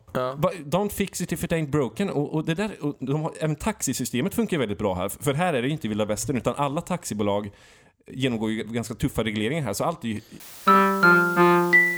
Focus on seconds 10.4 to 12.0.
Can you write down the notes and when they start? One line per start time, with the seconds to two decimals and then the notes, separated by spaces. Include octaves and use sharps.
10.67 G3 E6
11.03 F3 F6
11.37 F3
11.73 B6